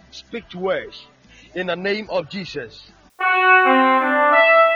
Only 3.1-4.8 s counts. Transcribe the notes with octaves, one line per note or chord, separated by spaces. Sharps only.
F#4
C4
D4
E5